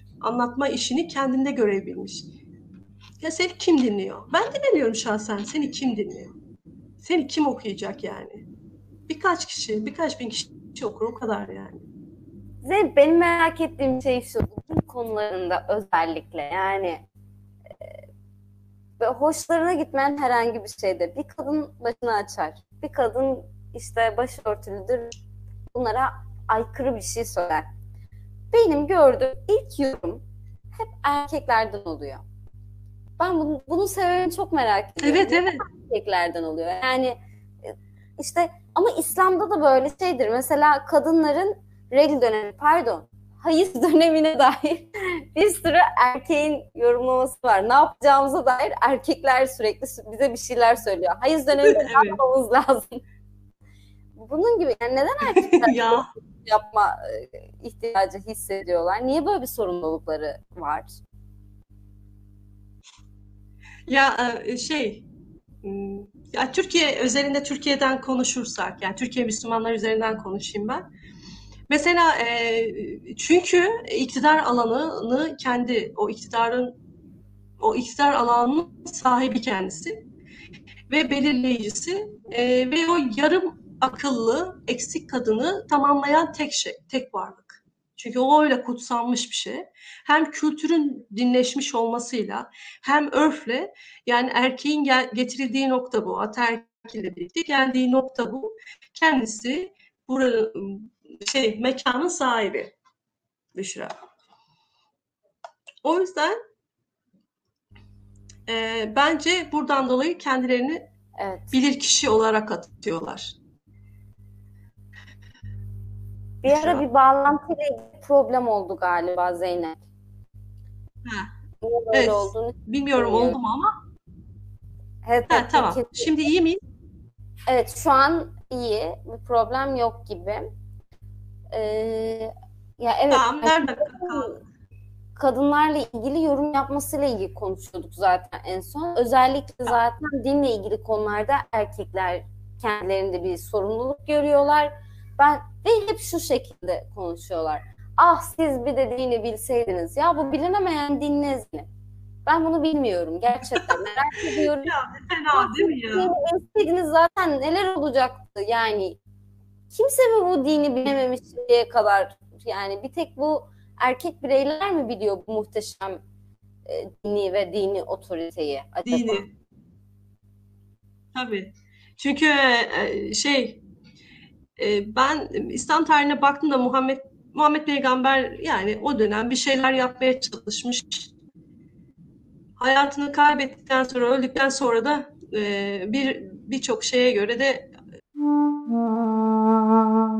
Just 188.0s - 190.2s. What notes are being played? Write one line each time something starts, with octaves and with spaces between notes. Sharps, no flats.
D4
A#3
A3
A#3
A3